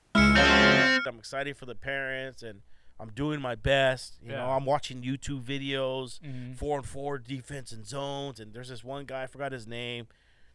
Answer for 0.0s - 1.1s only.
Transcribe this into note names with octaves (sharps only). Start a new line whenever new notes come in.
C#2 G#3 E4 F6 C#7
F#2 F3 F#3 C4